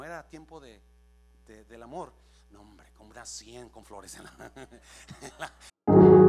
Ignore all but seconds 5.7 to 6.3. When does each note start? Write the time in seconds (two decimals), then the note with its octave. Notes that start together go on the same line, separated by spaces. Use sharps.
5.87 G#2 D#3 F#3 G#4
5.96 F#4
6.05 G#4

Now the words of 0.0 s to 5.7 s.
era tiempo de, del amor, no hombre, como unas 100 con flores en la,